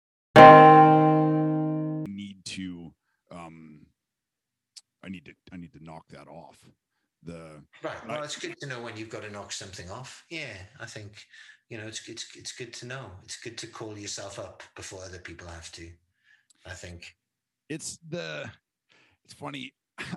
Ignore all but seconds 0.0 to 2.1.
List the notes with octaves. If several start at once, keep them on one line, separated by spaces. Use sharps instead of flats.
D#3 C4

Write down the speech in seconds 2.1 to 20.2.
need to um i need to i need to knock that off the Right. Well, I- it's good to know when you've got to knock something off. Yeah, I think you know it's it's it's good to know. It's good to call yourself up before other people have to. I think. it's the it's funny